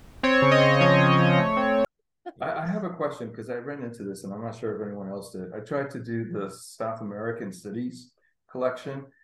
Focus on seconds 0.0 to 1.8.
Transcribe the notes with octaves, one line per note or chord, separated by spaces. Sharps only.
C4 C#5
C#3
D#5
C#3
F3 C#5
C#3
F3
A3
C4